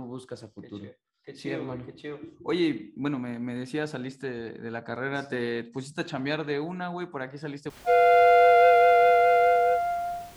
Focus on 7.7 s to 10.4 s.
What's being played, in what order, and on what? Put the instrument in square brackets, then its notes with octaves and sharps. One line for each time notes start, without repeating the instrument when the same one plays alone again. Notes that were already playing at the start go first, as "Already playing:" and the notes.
[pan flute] B4 [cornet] F5